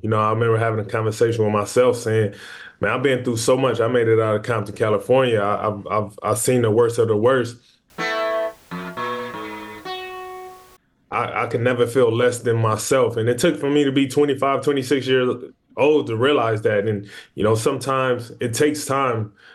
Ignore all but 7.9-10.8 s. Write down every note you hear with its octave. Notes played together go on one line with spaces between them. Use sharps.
A3 B3 E4
F2
A#2
G#2
F#4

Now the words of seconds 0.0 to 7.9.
You know, I remember having a conversation with myself saying, "Man, I've been through so much. I made it out of Compton, California. I, have I've I've seen the worst of the worst.